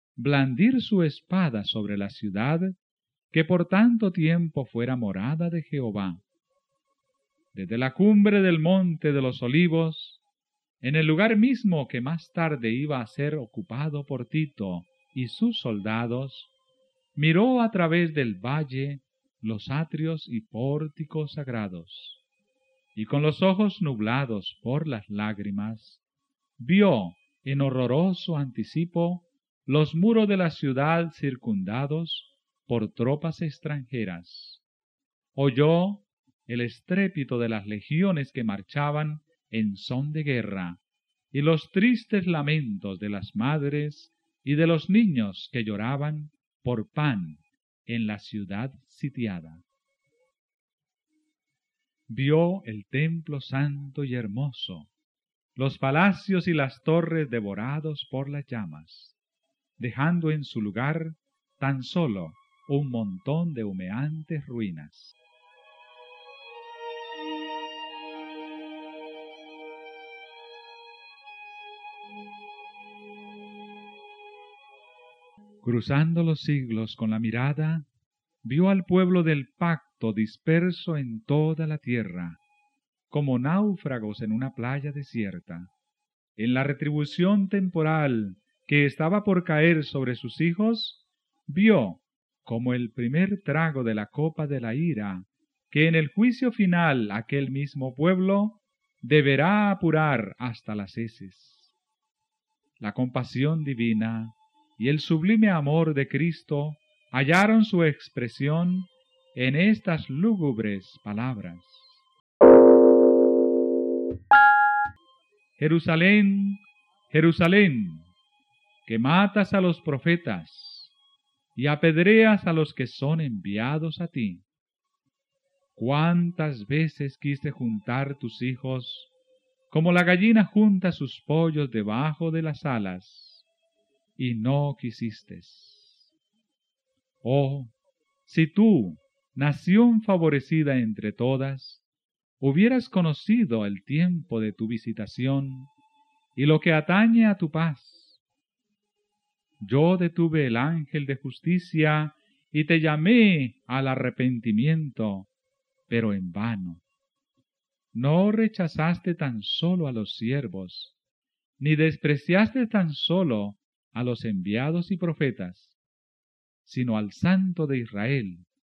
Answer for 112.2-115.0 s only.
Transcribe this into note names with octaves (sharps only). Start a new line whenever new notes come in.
C4 F4 G#4 A#4 C5 D5
G#5 F6 G#6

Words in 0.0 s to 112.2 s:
blandir su espada sobre la ciudad que por tanto tiempo fuera morada de Jehová. Desde la cumbre del monte de los olivos, en el lugar mismo que más tarde iba a ser ocupado por Tito y sus soldados, miró a través del valle los atrios y pórticos sagrados, y con los ojos nublados por las lágrimas, vio en horroroso anticipo los muros de la ciudad circundados por tropas extranjeras. Oyó el estrépito de las legiones que marchaban en son de guerra, y los tristes lamentos de las madres y de los niños que lloraban por pan en la ciudad sitiada. Vio el templo santo y hermoso, los palacios y las torres devorados por las llamas, dejando en su lugar tan solo un montón de humeantes ruinas. Cruzando los siglos con la mirada, vio al pueblo del pacto disperso en toda la tierra, como náufragos en una playa desierta. En la retribución temporal que estaba por caer sobre sus hijos, vio como el primer trago de la copa de la ira, que en el juicio final aquel mismo pueblo deberá apurar hasta las heces. La compasión divina y el sublime amor de Cristo hallaron su expresión en estas lúgubres palabras.